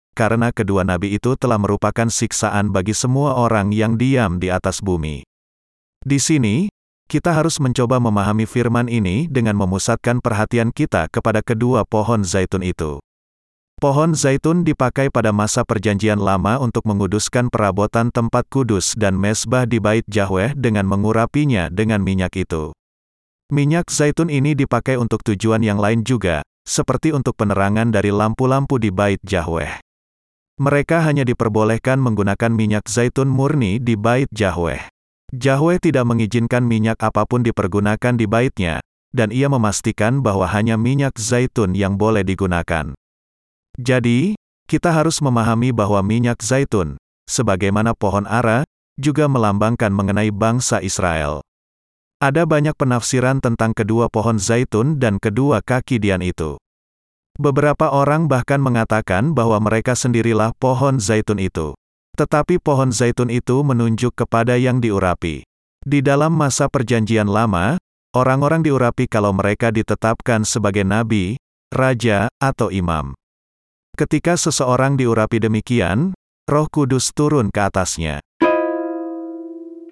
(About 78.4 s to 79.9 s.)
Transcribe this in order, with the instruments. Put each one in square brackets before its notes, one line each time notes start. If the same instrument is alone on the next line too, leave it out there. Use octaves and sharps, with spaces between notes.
[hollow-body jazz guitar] E4 F4 C5 D#5